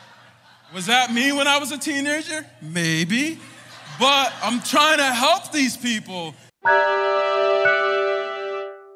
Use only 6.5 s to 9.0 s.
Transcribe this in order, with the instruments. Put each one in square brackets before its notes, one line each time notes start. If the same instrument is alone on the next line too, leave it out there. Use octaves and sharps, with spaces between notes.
[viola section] G4 D5 E5 [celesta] A#5 F#6 G#6
[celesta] F#6 C#7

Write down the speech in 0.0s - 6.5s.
Was that me when I was a teenager? Maybe. But I'm trying to help these people